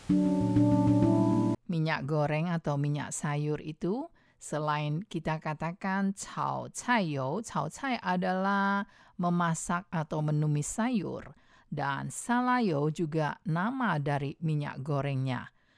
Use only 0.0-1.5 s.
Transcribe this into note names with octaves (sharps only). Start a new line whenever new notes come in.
F#3 D4
C#4
A#2
A#2 D4
F#3 C#4
A#2 D4
G3 E4
G3
A#3